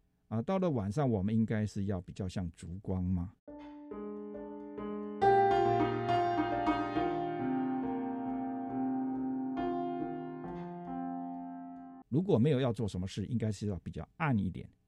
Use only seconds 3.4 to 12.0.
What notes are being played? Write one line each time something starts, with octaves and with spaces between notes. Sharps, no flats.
D4
G#3
D4
G#3
A#2 G4
F4
A#2
D#4
A#2 F4
D#4
D4
D#4
D#3 F4
C3
A#3
C3
C3
C3
D#3 F4
D#3
F3
C4